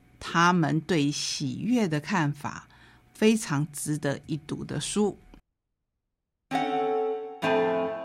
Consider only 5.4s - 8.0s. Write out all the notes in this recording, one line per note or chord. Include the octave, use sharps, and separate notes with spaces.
C4 C#4 A4 F#5
F2 A2 A3 C4 G#5 A5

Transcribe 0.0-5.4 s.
他们对喜悦的看法，非常值得一读的书。